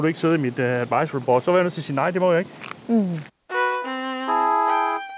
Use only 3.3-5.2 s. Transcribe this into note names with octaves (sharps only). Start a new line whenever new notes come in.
F#4 B4
C4
E4 G#4 A5
G5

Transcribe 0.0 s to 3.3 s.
du ikke sidde i mit øh, advisory board? Så var jeg nødt til at sige, nej, det må jeg ikke. Mm.